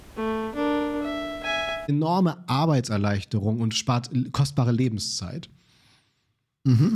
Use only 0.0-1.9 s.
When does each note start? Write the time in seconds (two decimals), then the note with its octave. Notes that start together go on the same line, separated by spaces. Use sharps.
0.16 A3
0.55 D4 A#4
1.02 E5
1.43 E5 G#5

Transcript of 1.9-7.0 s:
enorme Arbeitserleichterung und spart kostbare Lebenszeit. Mhm.